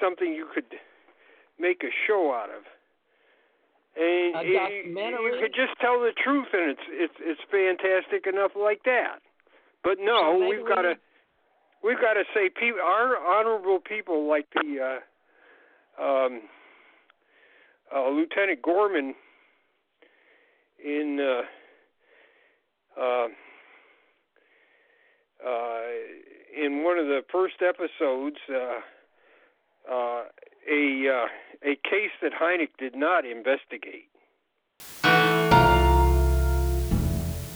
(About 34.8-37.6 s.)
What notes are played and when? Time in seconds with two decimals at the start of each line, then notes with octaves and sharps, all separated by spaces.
35.04 E3 A3 F#4
35.51 C2 F4 A#5
36.91 E2 C3